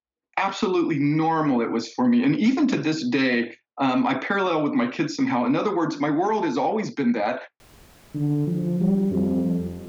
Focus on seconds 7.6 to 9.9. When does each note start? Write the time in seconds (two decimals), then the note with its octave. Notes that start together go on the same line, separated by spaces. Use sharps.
8.14 D3
8.47 F3
8.80 G3
9.13 F2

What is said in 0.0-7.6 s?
absolutely normal it was for me. And even to this day, um, I parallel with my kids somehow. In other words, my world has always been that.